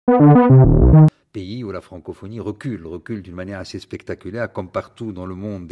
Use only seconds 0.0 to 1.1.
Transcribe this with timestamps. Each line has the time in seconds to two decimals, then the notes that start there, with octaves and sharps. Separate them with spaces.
0.08 B3
0.20 D3
0.35 B3
0.50 C3
0.64 D#1
0.81 B1
0.93 D#3